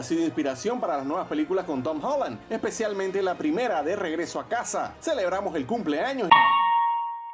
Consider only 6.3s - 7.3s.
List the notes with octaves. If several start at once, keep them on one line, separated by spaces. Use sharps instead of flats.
A#5 C#6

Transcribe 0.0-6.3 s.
ha sido inspiración para las nuevas películas con Tom Holland, especialmente la primera de Regreso a casa. Celebramos el cumpleaños